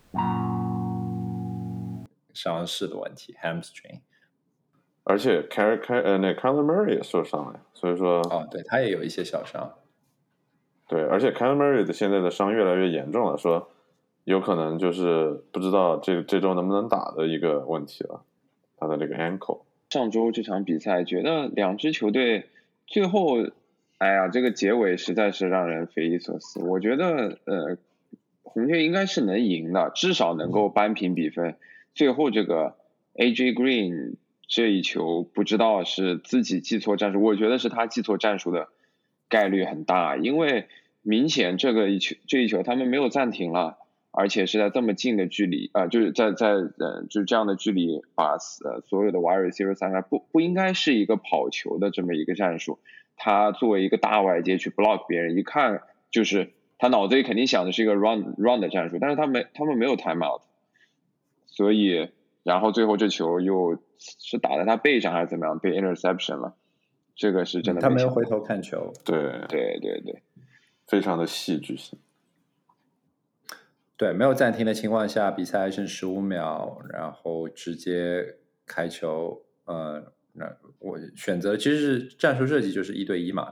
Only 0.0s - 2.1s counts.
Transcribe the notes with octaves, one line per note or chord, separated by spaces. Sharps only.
F#2 A#2 A#5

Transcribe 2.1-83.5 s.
伤势的问题，hamstring。而且 Car Car 呃，那 Carl Murray 也受伤了，所以说哦，对他也有一些小伤。对，而且 Carl Murray 的现在的伤越来越严重了，说 有可能就是不知道这这周能不能打的一个问题了，他的这个 ankle。上周这场比赛，觉得两支球队最后。哎呀，这个结尾实在是让人匪夷所思。我觉得，呃，红雀应该是能赢的，至少能够扳平比分。最后这个 AJ Green 这一球，不知道是自己记错战术，我觉得是他记错战术的概率很大，因为明显这个一球这一球他们没有暂停了，而且是在这么近的距离啊，就是在在呃就这样的距离把呃所有的 wide receiver 散开，不不应该是一个跑球的这么一个战术。他作为一个大外接去 block 别人，一看就是他脑子里肯定想的是一个 run run 的战术，但是他没他们没有 timeout，所以 然后最后这球又是打在他背上还是怎么样被 interception 了，这个是真的。他没有回头看球，对对对对，非常的戏剧性。对，没有暂停的情况下，比赛还剩十五秒，然后直接开球。呃，那我选择其实是战术设计，就是一对一嘛。